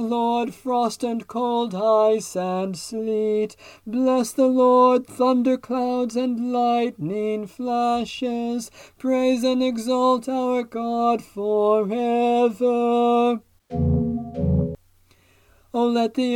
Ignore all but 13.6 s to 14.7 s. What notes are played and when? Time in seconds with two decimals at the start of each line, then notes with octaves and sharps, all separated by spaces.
13.72 E2 C#3 E3 A#3
14.37 E2 C#3 E3 F#3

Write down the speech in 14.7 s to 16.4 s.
O let the